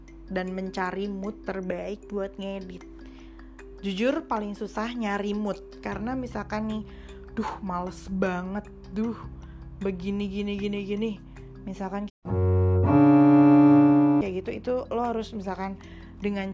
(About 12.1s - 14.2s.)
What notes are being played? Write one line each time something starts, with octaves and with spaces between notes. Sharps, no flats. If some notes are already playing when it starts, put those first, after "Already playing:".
F#2
C#3 D4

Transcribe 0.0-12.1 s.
dan mencari mood terbaik buat ngedit. Jujur paling susah nyari mood karena misalkan nih duh males banget. Duh begini gini gini gini. Misalkan